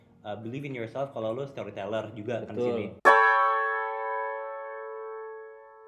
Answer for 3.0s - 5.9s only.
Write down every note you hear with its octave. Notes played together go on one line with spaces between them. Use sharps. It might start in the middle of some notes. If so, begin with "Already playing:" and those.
A4 C#5 G5 B5